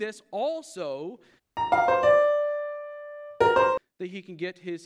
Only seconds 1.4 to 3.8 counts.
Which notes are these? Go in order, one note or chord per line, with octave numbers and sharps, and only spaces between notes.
A#5
F5
C5
D5
A#4
C5